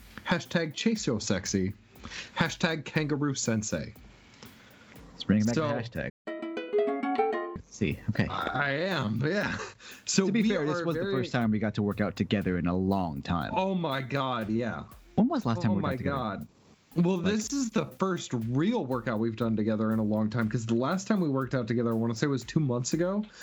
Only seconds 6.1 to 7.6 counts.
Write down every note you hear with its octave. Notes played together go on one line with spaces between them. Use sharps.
E4 D#5
E4
B4
G#4
E5
C#4 F5
C#4 F#5
A4 G5
F4 D#5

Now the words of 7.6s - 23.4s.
Let's see, okay. I am, yeah. So to be fair, this was the first time we got to work out together in a long time. Oh my god, yeah. when was the last time Oh we my worked out together? god. Well, this is the first real workout we've done together in a long time because the last time we worked out together, I want to say was two months ago,